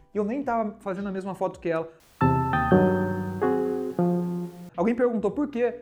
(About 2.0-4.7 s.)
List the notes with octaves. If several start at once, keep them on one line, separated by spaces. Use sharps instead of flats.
E2 C3 A5 E6
D#2 G5 D#6 A6
G2 D#3 F#3 G6
C4 F#4 G#4
F3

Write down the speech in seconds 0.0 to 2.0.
E eu nem tava fazendo a mesma foto que ela.